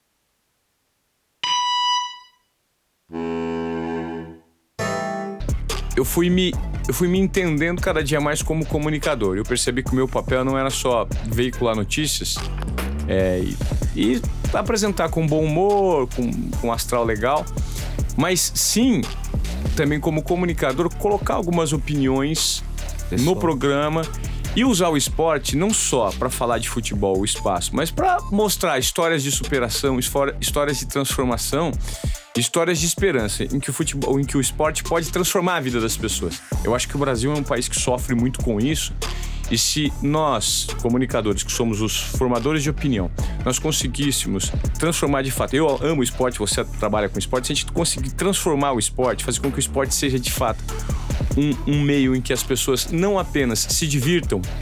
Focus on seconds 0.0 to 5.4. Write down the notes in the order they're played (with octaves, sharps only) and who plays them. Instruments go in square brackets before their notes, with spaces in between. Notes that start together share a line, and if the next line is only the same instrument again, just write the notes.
[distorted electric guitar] B5
[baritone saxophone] E2
[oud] E3 G3 [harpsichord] A3 D#4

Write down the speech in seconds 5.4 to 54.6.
eu fui me eu fui me entendendo cada dia mais como comunicador. Eu percebi que o meu papel não era só veicular notícias é, e, e apresentar com bom humor, com, com um astral legal, mas sim também como comunicador colocar algumas opiniões Pessoal. no programa e usar o esporte não só para falar de futebol, o espaço, mas para mostrar histórias de superação, histórias de transformação, histórias de esperança, em que o futebol, em que o esporte pode transformar a vida das pessoas. Eu acho que o Brasil é um país que sofre muito com isso. E se nós, comunicadores, que somos os formadores de opinião, nós conseguíssemos transformar de fato, eu amo o esporte, você trabalha com esporte, se a gente conseguir transformar o esporte, fazer com que o esporte seja de fato um, um meio em que as pessoas não apenas se divirtam